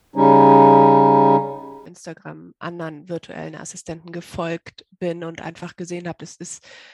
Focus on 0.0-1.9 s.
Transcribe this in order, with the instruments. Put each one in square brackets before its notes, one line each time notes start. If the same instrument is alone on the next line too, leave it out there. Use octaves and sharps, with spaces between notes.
[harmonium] C#3 G3 C#4 D#4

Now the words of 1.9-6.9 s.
Instagram anderen virtuellen Assistenten gefolgt bin und einfach gesehen habe, es ist